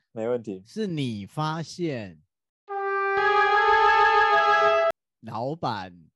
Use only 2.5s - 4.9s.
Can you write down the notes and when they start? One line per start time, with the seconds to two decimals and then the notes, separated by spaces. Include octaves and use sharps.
2.69 G4
3.17 G#4
3.52 A4
4.32 E5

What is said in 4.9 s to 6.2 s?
老板